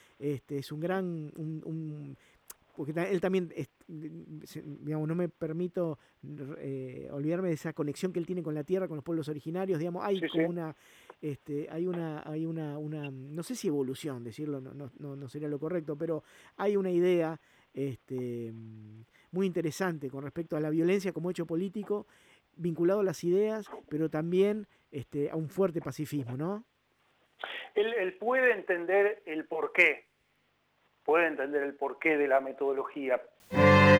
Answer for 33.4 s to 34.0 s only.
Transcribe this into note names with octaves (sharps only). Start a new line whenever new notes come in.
G2 D3 F#3 C5